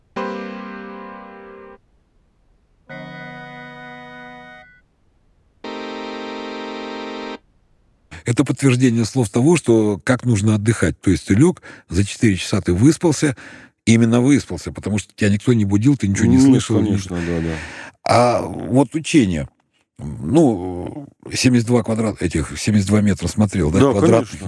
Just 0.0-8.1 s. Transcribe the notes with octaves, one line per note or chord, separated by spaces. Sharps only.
G3 A#3 C4 G4 B4 C5
D3 F3 B3 D#5 F#5 F#6 B6 C7
A3 C4 D#4 G4 A#4